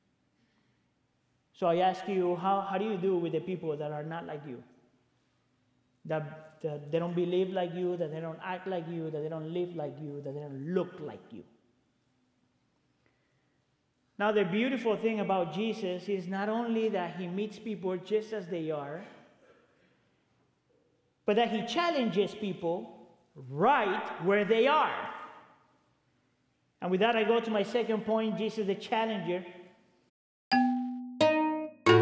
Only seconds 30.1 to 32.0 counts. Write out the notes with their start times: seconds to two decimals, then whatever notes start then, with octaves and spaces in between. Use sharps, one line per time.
30.52 B3 G5
31.21 D#4
31.86 A2 F4 F#4 A4